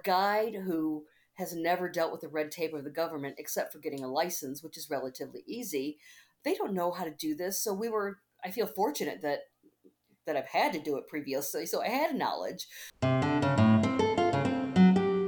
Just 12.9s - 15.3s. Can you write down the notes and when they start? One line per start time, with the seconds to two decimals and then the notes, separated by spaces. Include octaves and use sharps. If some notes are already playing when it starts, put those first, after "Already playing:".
13.02 C3
13.22 D3
13.42 C#3
13.58 A2
13.83 C4
13.99 A4
14.18 F4
14.33 C#3
14.45 C4
14.76 F#3
14.96 G4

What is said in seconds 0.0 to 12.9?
guide who has never dealt with the red tape of the government, except for getting a license, which is relatively easy, they don't know how to do this. So we were. I feel fortunate that that I've had to do it previously, so I had knowledge,